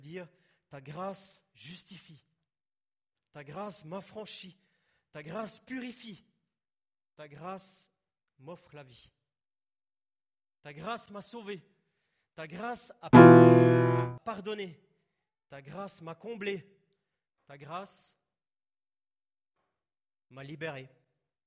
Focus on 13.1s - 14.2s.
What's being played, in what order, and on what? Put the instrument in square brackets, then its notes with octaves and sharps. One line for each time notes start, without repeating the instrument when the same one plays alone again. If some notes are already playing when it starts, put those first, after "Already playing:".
[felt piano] B2 E3 F4